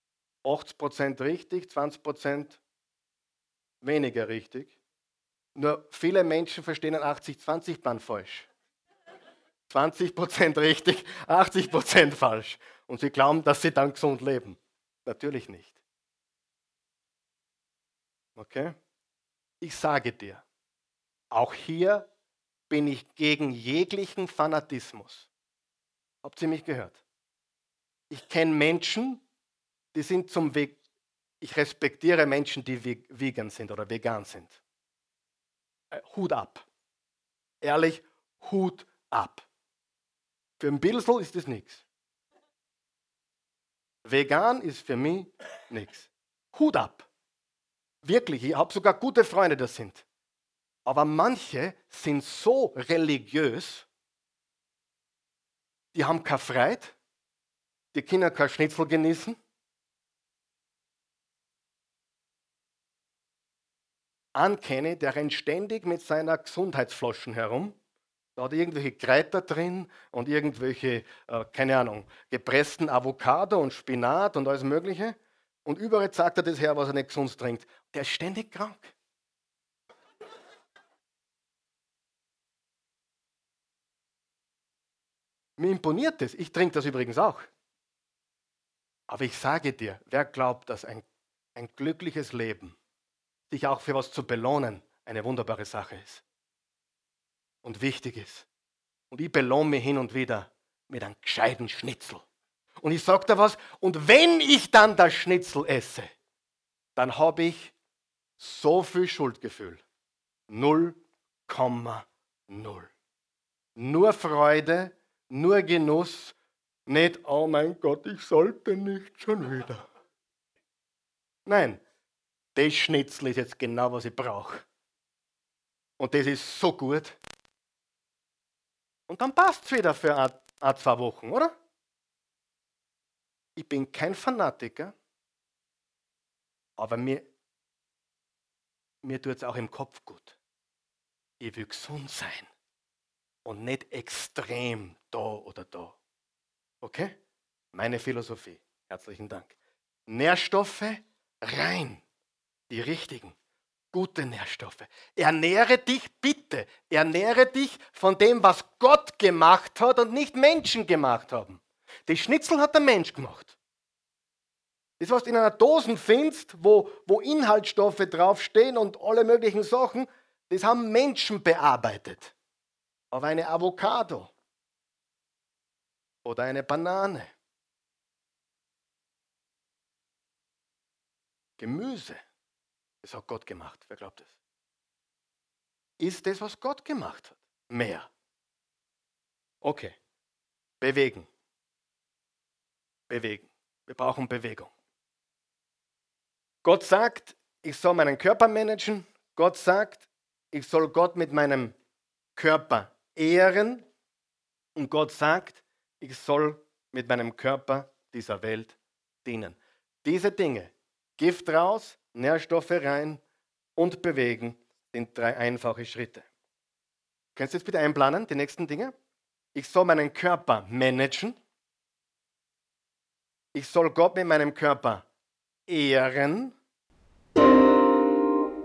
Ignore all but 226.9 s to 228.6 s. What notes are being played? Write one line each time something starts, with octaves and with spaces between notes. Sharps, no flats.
C4 D4 D#4 F4 G4 A#4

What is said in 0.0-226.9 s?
80% richtig, 20% weniger richtig. Nur viele Menschen verstehen einen 80-20-Plan falsch. 20% richtig, 80% falsch. Und sie glauben, dass sie dann gesund leben. Natürlich nicht. Okay? Ich sage dir, auch hier bin ich gegen jeglichen Fanatismus. Habt ihr mich gehört? Ich kenne Menschen, die sind zum Weg. Ich respektiere Menschen, die vegan sind oder vegan sind. Äh, Hut ab. Ehrlich, Hut ab. Für ein Bilsel ist das nichts. Vegan ist für mich nichts. Hut ab. Wirklich, ich habe sogar gute Freunde, das sind. Aber manche sind so religiös, die haben keine Freiheit, die Kinder kein Schnitzel genießen. Ankenne, der rennt ständig mit seiner Gesundheitsflaschen herum. Da hat irgendwelche Kräuter drin und irgendwelche, äh, keine Ahnung, gepressten Avocado und Spinat und alles Mögliche. Und überall sagt er das her, was er nicht gesund trinkt. Der ist ständig krank. Mir imponiert das. Ich trinke das übrigens auch. Aber ich sage dir, wer glaubt, dass ein, ein glückliches Leben, sich auch für was zu belohnen, eine wunderbare Sache ist und wichtig ist. Und ich belohne mich hin und wieder mit einem gescheiten Schnitzel. Und ich sage dir was, und wenn ich dann das Schnitzel esse, dann habe ich so viel Schuldgefühl. 0,0. Nur Freude, nur Genuss, nicht, oh mein Gott, ich sollte nicht schon wieder. Nein, das Schnitzel ist jetzt genau, was ich brauche. Und das ist so gut. Und dann passt es wieder für ein, ein, zwei Wochen, oder? Ich bin kein Fanatiker, aber mir, mir tut es auch im Kopf gut. Ich will gesund sein und nicht extrem da oder da. Okay? Meine Philosophie. Herzlichen Dank. Nährstoffe rein. Die richtigen. Gute Nährstoffe. Ernähre dich bitte. Ernähre dich von dem, was Gott gemacht hat und nicht Menschen gemacht haben. Die Schnitzel hat der Mensch gemacht. Das, was du in einer Dose findest, wo, wo Inhaltsstoffe draufstehen und alle möglichen Sachen, das haben Menschen bearbeitet. Aber eine Avocado oder eine Banane, Gemüse, das hat Gott gemacht. Wer glaubt es? Ist das, was Gott gemacht hat? Mehr. Okay. Bewegen. Bewegen. Wir brauchen Bewegung. Gott sagt, ich soll meinen Körper managen. Gott sagt, ich soll Gott mit meinem Körper ehren. Und Gott sagt, ich soll mit meinem Körper dieser Welt dienen. Diese Dinge, Gift raus, Nährstoffe rein und bewegen, sind drei einfache Schritte. Kannst du jetzt bitte einplanen, die nächsten Dinge? Ich soll meinen Körper managen. Ich soll Gott mit meinem Körper ehren.